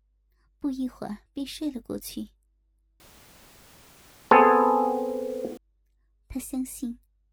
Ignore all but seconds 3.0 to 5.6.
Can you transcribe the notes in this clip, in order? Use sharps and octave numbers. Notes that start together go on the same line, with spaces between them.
B3 C4 G#4 A4